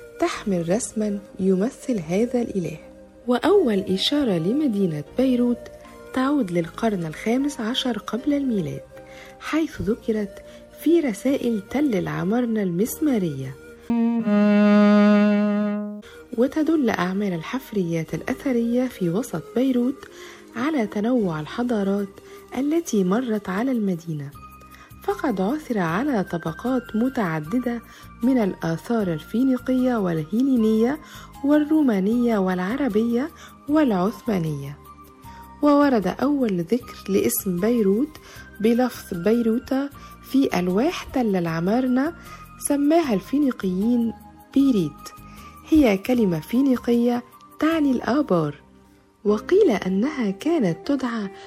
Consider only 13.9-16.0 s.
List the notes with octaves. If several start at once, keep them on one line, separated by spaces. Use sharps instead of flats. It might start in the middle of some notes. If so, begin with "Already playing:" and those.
Already playing: A#3
G#3